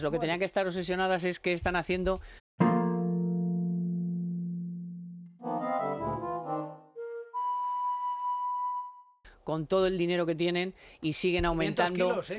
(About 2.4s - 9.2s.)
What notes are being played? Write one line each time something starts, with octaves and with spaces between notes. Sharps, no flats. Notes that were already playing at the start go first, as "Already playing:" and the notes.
F3 A3 A#3 F4
D#3 F3 A#3 B3
B3 C4 D#5 F5
D3 G3 E5
D2 A#2 G#3 E4
E3 F4
D#3 C4 D4
A#4
B5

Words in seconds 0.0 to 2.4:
Lo que tenían que estar obsesionadas es que están haciendo